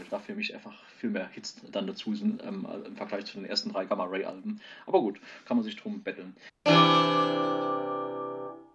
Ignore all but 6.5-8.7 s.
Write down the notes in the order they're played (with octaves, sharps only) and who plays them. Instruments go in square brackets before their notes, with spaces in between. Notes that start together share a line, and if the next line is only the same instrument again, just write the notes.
[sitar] C3 E3 D4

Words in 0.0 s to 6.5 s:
da für mich einfach viel mehr Hits dann dazu sind ähm, im Vergleich zu den ersten drei Gamma Ray Alben. Aber gut, kann man sich drum betteln.